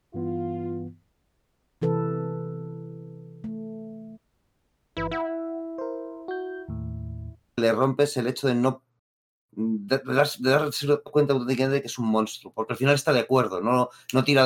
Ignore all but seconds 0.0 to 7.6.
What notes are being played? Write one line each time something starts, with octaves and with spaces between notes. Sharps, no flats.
G2 E3 B3 F4
C3 E3 A4 B4
A3
G1 E3 E4 B4
E4 E5 F#5
A#4 C5
F#4 G6
D#2 A2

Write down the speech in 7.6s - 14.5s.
le rompe es el hecho de no de, de darse, de darse cuenta auténticamente de que es un monstruo, porque al final está de acuerdo, no, no tira